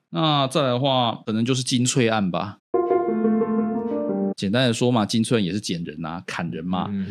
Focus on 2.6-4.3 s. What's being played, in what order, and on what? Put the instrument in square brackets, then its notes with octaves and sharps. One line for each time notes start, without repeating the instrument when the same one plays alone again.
[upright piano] F4
F4
A3
A3
A3
A3
A#3
D4
G3